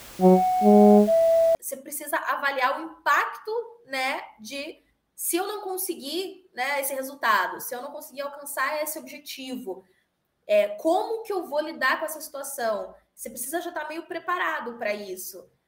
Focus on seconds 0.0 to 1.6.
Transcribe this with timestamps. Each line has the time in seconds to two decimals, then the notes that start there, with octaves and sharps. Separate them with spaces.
0.21 F#3 F#5
0.63 G#3
1.06 E5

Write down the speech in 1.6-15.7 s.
você precisa avaliar o impacto, né, de se eu não conseguir, né, esse resultado, se eu não conseguir alcançar esse objetivo, é, como que eu vou lidar com essa situação? Você precisa já estar meio preparado para isso.